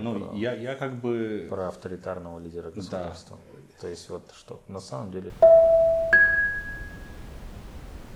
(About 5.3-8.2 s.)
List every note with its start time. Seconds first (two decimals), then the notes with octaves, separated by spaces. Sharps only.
5.42 E5
6.13 G#6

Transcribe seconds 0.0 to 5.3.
ну про, я, я как бы про авторитарного лидера государства. То есть вот что на самом деле